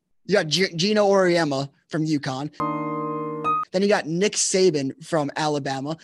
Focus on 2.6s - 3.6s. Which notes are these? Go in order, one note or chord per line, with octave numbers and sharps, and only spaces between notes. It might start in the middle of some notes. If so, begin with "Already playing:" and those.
Already playing: D#3 A#3 D4 C6 D#6
D#6